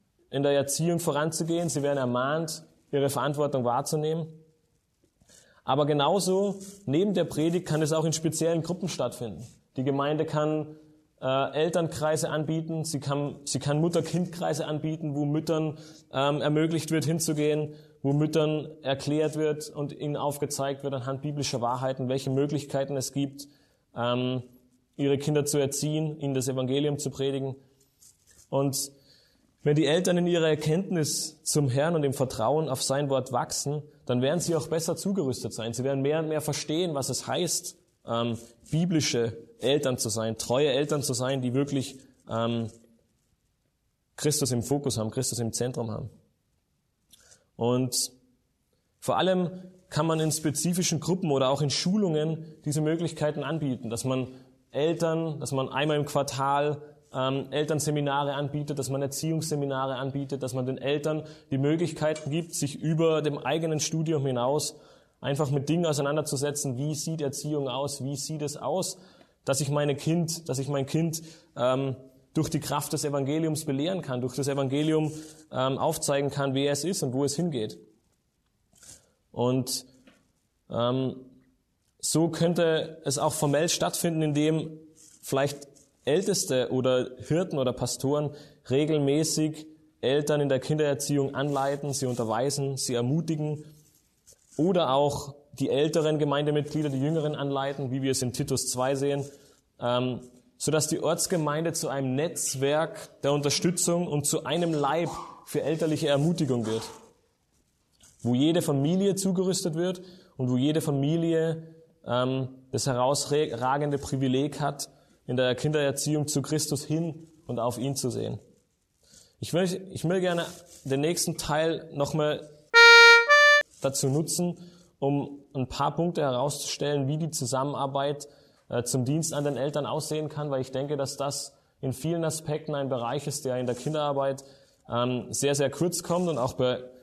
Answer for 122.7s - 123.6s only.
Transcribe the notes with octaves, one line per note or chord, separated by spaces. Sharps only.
A#4
D5